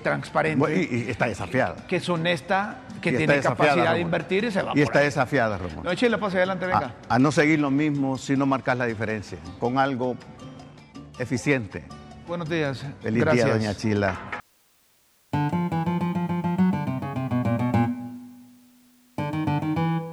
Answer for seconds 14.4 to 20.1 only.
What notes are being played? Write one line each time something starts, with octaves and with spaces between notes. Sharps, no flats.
D3
F3
E3
F3
F3
F3
F3
F3
F#3
D3
C3
C#3
C3
B2
A#2
B2
A#2
D3
D#3
D3
D#3
E3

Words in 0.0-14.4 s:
transparente. Y, está desafiada. Que es honesta, que tiene capacidad de invertir y se va Y está desafiada, Ramón. No, Chile, pase adelante, venga. A, a, no seguir lo mismo, sino marcar la diferencia, con algo eficiente. Buenos días. Feliz día, doña Chila.